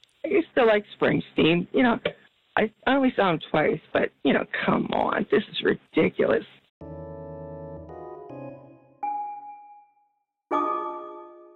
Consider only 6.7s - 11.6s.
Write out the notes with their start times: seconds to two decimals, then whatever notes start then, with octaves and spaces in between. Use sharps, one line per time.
6.81 E2 D#3 C#4 E4 A4 D5
7.89 F4 F#4 G#4 B4 D#5
8.30 C3 C#4 D4 E4 C5 G#5
9.03 G#5
10.51 F4 G#4 D#5 A5 D6 D#6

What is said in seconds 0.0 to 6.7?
I used to like Springsteen. You know, I, I only saw him twice, but you know, come on, this is ridiculous.